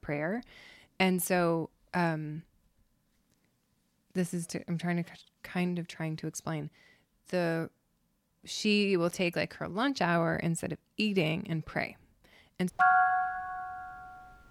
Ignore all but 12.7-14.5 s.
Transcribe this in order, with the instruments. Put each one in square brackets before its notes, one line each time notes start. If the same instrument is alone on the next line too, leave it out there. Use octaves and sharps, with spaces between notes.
[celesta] F#5 C#6 F6 F#6 G#6